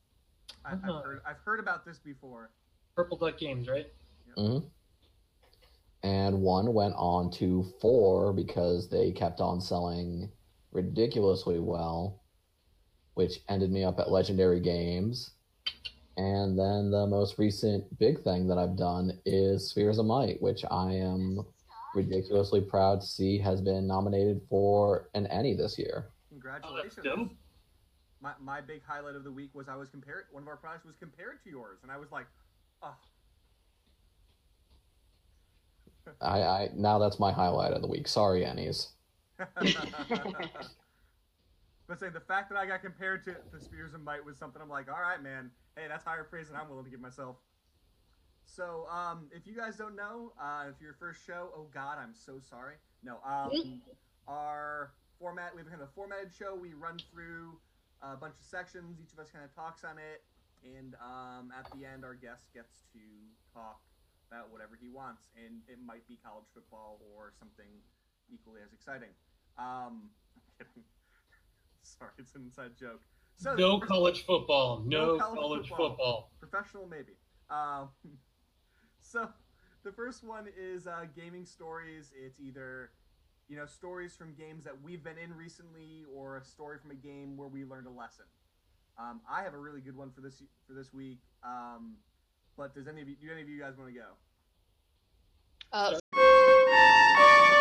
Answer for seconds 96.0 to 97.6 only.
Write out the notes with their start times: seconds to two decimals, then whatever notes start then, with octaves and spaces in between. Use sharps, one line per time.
96.16 C5 C#6
96.69 A5 A#5
97.17 D5 C#6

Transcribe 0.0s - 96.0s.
I, I've Uh-huh. heard, I've heard about this before. Purple Duck Games, right? hmm And one went on to four because they kept on selling ridiculously well, which ended me up at Legendary Games. And then the most recent big thing that I've done is Spheres of Might, which I am ridiculously proud to see has been nominated for an ENnie this year. Congratulations. dope. my, my big highlight of the week was I was compared. One of our products was compared to yours, and I was like, oh, I, I now that's my highlight of the week. Sorry, ENnies. but saying the fact that I got compared to the Spheres of Might was something I'm like, all right, man. Hey, that's higher praise than I'm willing to give myself. So, um, if you guys don't know, uh, if your first show, oh God, I'm so sorry. No, um, our format, we have kind of a formatted show. We run through a bunch of sections. Each of us kind of talks on it, and um, at the end, our guest gets to talk about whatever he wants, and it might be college football or something equally as exciting. Um, I'm kidding. Sorry, it's an inside joke. So no college football. No, No college college, football. football. professional maybe. Um, so the first one is uh, gaming stories. It's either you know stories from games that we've been in recently, or a story from a game where we learned a lesson. Um, I have a really good one for this for this week. Um, but does any of you do any of you guys want to go? Uh, Sure.